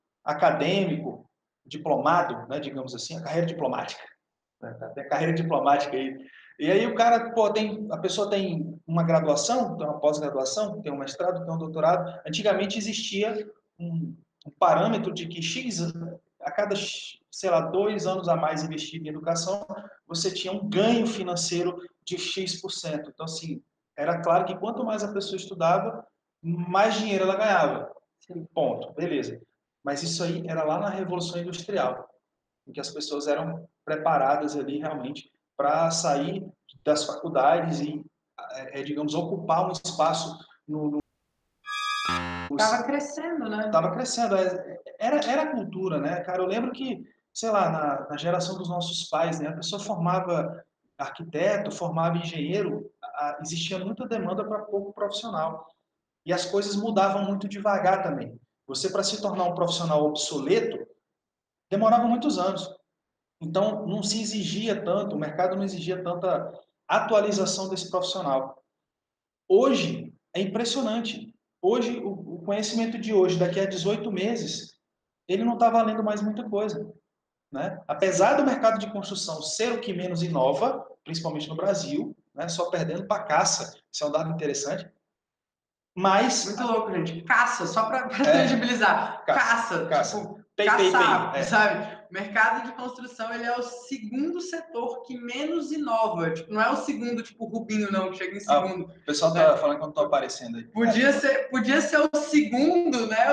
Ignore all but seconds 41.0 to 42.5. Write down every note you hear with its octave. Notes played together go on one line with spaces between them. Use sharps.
D6 D#6 G#6
F2 E6